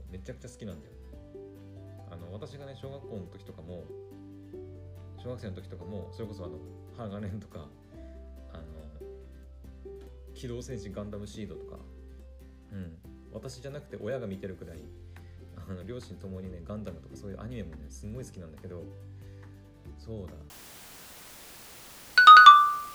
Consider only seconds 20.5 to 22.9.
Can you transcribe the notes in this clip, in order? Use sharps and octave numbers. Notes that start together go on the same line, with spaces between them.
F#6
D#6
F#6
D6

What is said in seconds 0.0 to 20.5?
めちゃくちゃ好きなんだよ。あの私がね小学校の時とかも小学生の時とかもそれこそあの鋼とかあの機動戦士ガンダムシードとかうん。私じゃなくて親が見てるくらいあの両親ともにねガンダムとかそういうアニメもねすごい好きなんだけどそうだ